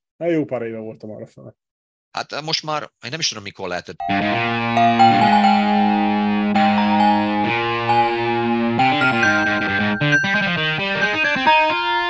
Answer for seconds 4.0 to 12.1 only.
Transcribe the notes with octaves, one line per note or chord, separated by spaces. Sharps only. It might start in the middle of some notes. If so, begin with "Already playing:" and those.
Already playing: F5 G5
G2
G#2
A#2
F5
G5
G2
G#2 G#5
G#5
G5
G#2 G5
A#5
G#5
A#2
G#5
C3 G5
D3
C3 F6
A#2
G#2 G6
G#2
G#2
G2
G#2
D3
G6
G3
G#3
G3
F3
D#3
G3
A#3
G#3 G6
D#4
D4 G#6
C4
D#4 A#5
F4